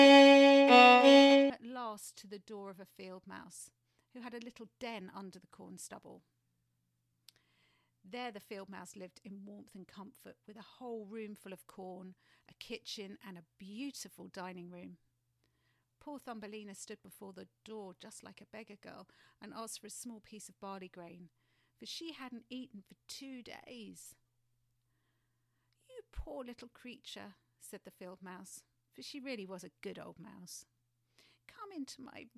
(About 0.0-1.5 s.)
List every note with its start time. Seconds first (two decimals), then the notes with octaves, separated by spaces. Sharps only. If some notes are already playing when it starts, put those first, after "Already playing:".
Already playing: C#4
0.69 B3
1.03 C#4